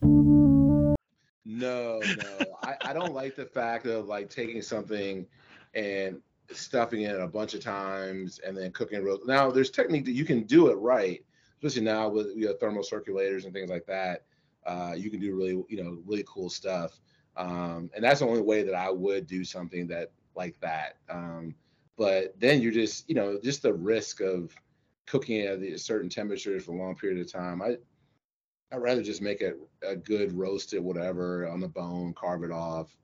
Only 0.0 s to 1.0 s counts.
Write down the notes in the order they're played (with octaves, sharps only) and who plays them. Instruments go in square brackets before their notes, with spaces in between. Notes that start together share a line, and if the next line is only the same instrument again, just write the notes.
[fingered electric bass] E1 D2 D3 A3 [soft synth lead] D4
[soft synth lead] D4
C#4
D4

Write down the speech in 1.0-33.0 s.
No, no. I, I don't like the fact of like taking something and stuffing it a bunch of times and then cooking real. Now there's technique that you can do it right, especially now with you know, thermal circulators and things like that. Uh, you can do really you know really cool stuff. Um, and that's the only way that I would do something that like that. Um, but then you're just you know just the risk of cooking at a certain temperatures for a long period of time. I I'd rather just make a, a good roasted whatever on the bone, carve it off,